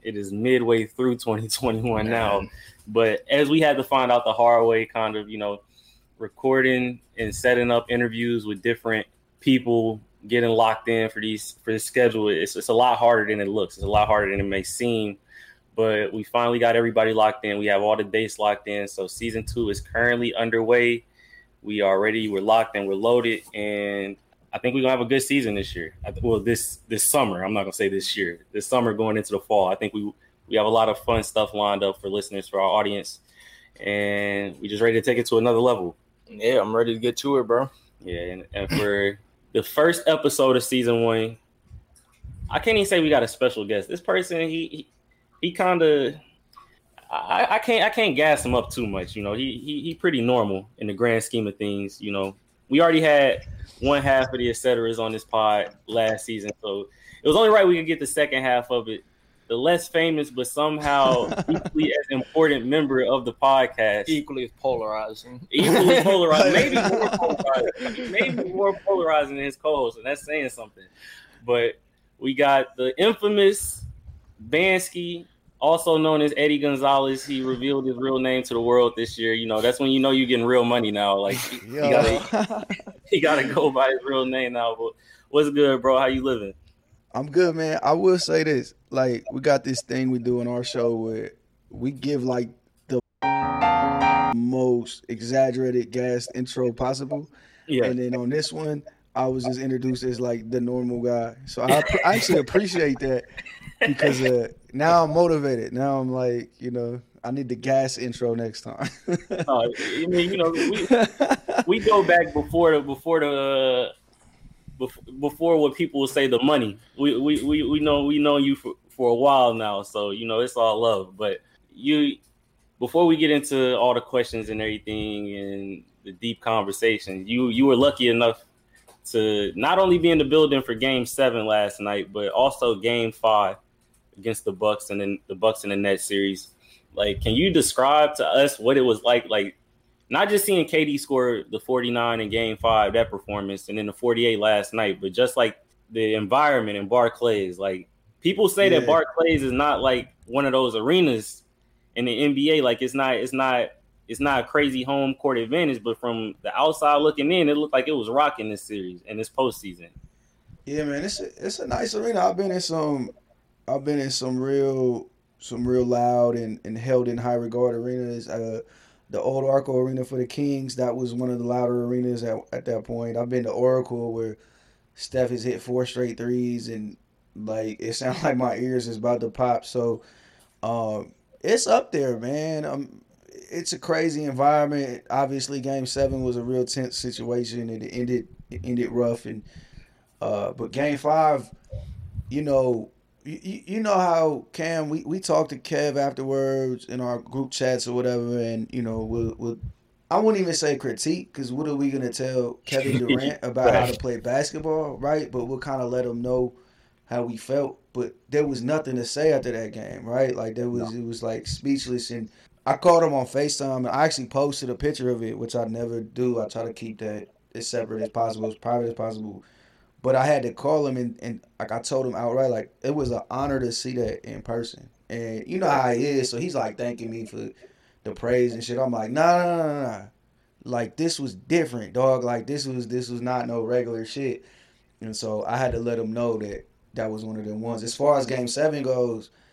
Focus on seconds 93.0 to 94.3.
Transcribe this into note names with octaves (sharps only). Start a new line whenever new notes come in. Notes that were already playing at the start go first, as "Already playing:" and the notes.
C#3 G5 A#5
E2
E2 F5 A5
C#3
E2 G5 A#5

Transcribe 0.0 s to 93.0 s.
It is midway through 2021 now, but as we had to find out the hard way, kind of, you know, recording and setting up interviews with different people, getting locked in for these for the schedule, it's it's a lot harder than it looks. It's a lot harder than it may seem. But we finally got everybody locked in. We have all the dates locked in. So season two is currently underway. We are ready. We're locked and we're loaded. And I think we're gonna have a good season this year. Well, this this summer. I'm not gonna say this year. This summer going into the fall. I think we we have a lot of fun stuff lined up for listeners, for our audience, and we just ready to take it to another level. Yeah, I'm ready to get to it, bro. Yeah, and, and for the first episode of season one, I can't even say we got a special guest. This person, he he, he kind of, I, I can't I can't gas him up too much. You know, he he he pretty normal in the grand scheme of things. You know, we already had one half of the et ceteras on this pod last season, so it was only right we could get the second half of it. The less famous, but somehow equally as important member of the podcast Equally as polarizing. equally polarizing, maybe more polarizing, maybe more polarizing than his co-host, and that's saying something. But we got the infamous Bansky, also known as Eddie Gonzalez. He revealed his real name to the world this year. You know, that's when you know you're getting real money now. Like he gotta, he gotta go by his real name now. But what's good, bro? How you living? I'm good, man. I will say this: like, we got this thing we do in our show where we give like the